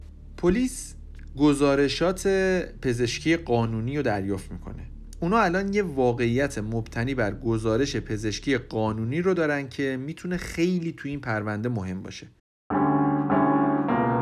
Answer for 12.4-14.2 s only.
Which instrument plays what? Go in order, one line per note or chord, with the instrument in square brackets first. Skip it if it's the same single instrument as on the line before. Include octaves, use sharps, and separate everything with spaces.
[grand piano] D2 D3 G3 C#4
D2 D3 G3 C#4 E4
C#2 B2 A#3